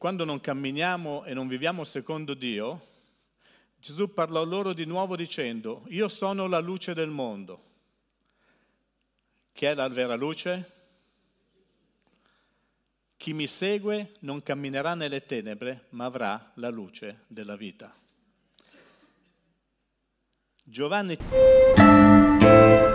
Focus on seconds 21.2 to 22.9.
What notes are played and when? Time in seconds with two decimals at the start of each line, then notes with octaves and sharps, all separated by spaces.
21.34 C5
21.78 G#2 D4 E5
22.42 A2 C5 E5